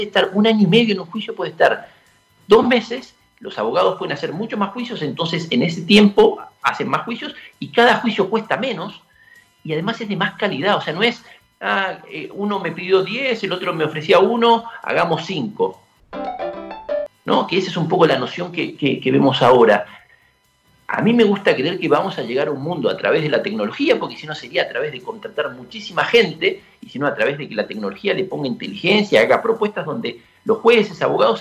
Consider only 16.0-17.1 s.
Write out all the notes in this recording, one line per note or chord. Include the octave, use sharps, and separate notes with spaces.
G3 A#3 C4 D4
F#5
F3 F4 D5 E5 G5
G3 E4
A5
C#4 D5 D#5